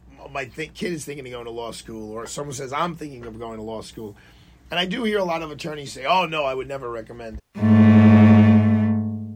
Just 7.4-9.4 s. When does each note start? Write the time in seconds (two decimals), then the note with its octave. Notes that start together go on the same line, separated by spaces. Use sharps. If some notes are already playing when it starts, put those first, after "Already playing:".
7.58 G#2 A3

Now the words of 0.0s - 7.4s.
my th- kid is thinking of going to law school, or someone says I'm thinking of going to law school, and I do hear a lot of attorneys say, "Oh no, I would never recommend